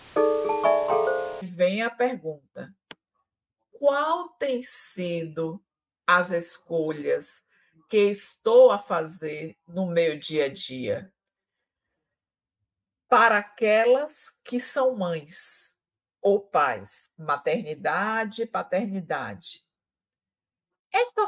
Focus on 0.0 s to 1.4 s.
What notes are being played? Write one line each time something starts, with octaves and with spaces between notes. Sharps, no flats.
D#4 G#4 A4 D5
G#4 A5
D5 E5 G#5 B5 C#6
G#4 A4 F5 G5 A#5 C6
C5